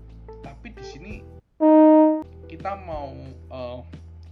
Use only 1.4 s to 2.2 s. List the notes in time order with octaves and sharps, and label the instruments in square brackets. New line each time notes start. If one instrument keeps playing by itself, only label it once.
[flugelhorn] D#4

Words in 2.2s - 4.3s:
kita mau uh,